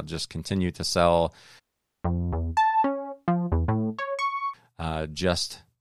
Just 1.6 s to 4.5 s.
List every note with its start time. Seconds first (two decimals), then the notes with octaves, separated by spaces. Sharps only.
2.04 F2
2.33 E2
2.57 A5
2.84 C#4
3.28 F3
3.52 E2
3.68 A2
3.99 C#5
4.19 C#6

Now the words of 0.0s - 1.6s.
just continue to sell